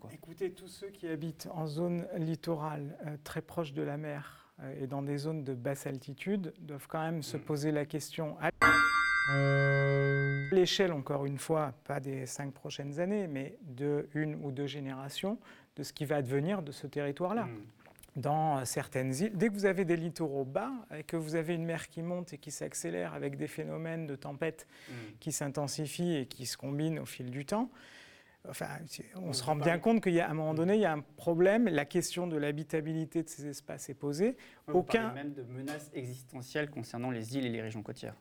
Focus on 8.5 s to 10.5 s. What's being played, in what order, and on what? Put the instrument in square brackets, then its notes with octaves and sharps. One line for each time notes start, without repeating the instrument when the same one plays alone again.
[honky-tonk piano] D6 F6 G#6 [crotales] G6 B6 C7
[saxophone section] C#3